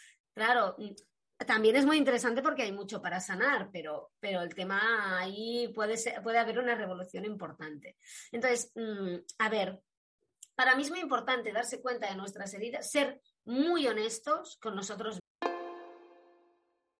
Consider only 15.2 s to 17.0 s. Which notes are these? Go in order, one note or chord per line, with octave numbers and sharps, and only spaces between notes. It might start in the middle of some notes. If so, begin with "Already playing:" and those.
F4 C5